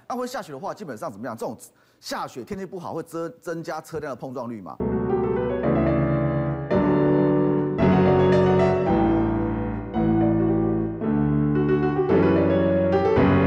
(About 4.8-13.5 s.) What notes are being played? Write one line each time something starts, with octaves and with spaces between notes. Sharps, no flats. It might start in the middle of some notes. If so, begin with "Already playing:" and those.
Already playing: C#2 B2 F#3 A3
F#4
G4
A4
B4
C#5
D2 C#3 E3 D5
E5
D5
G1 G2 D3 F#3 D5
G1 F#2 C#3 F#3 E5
F#5
D5
C#5
D5
F#5
E5
A1 G2 E3 G5
A1 A2 E3 F#5
D5
F#4
G4
D2 D3 A3
F#4
F#4
F#4
G4
F#2 E3 G3 C#4 A4
B4
D5
C#5
G4
A4
G1 F#2 C#3 G3 C#4 B4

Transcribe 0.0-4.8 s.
那会下雪的话，基本上怎么样？这种下雪天气不好会增增加车辆的碰撞率嘛？